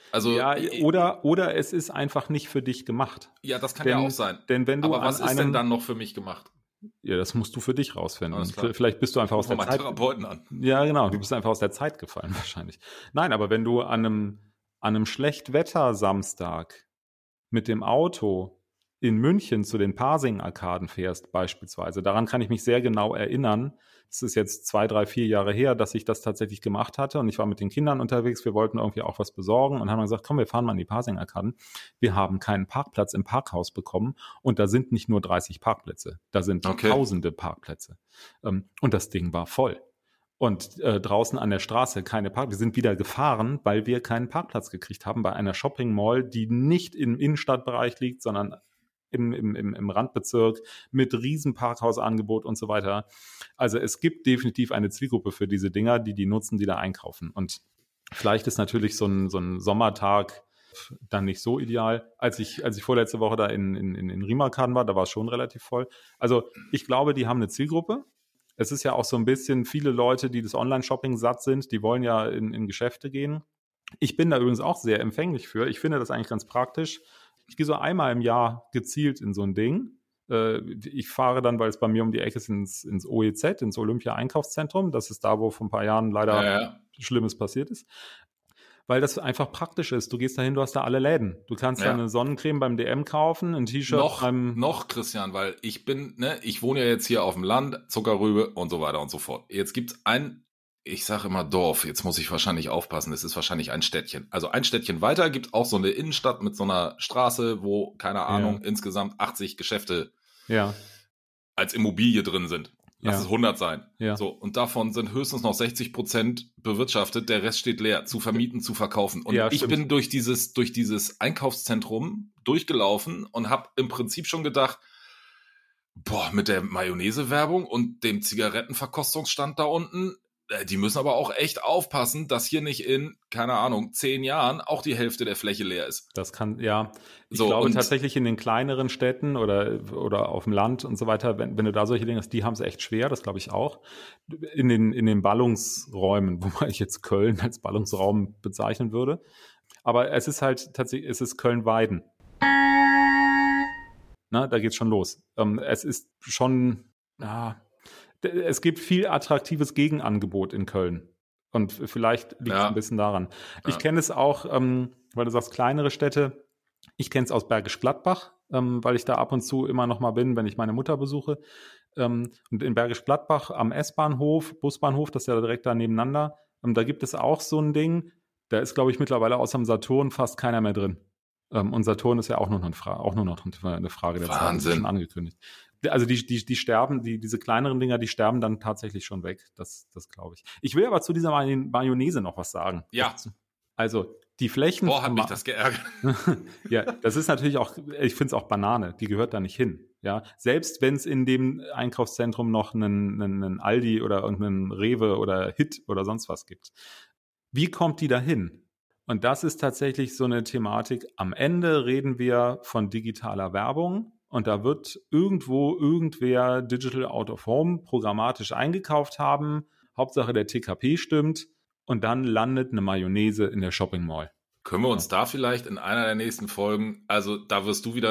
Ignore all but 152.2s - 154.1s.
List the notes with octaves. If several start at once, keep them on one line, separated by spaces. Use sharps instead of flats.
C#4 A#5